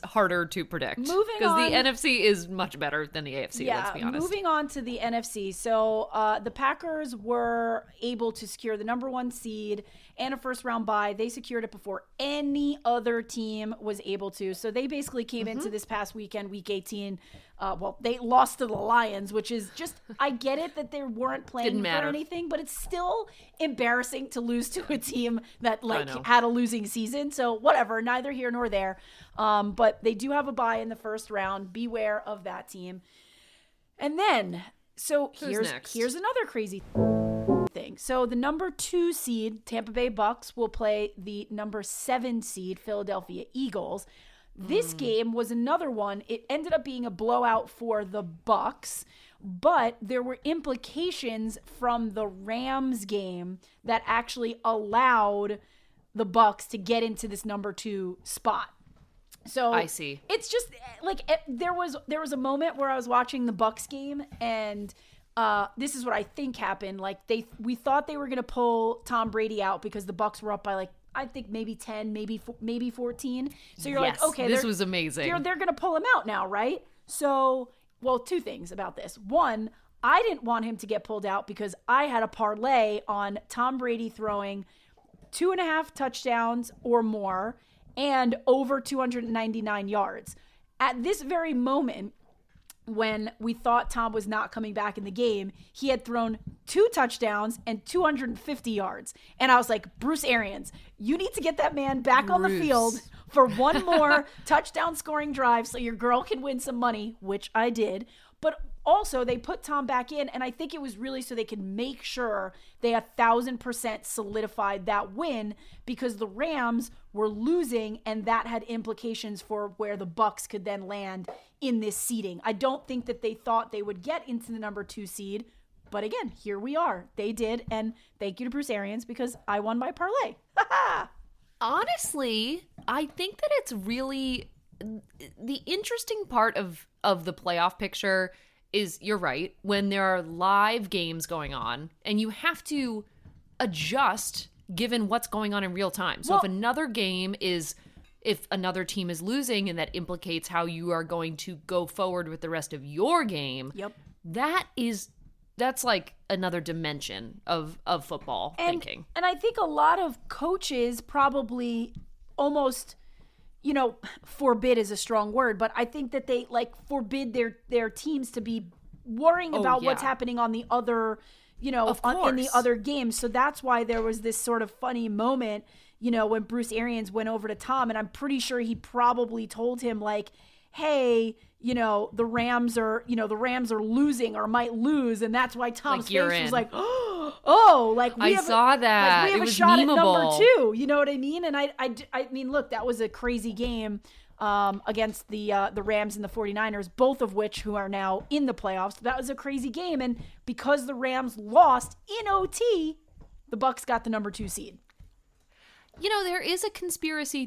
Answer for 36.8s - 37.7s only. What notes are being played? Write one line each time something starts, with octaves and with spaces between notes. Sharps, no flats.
A2 E3 A3
B2 G#3 C#4 F4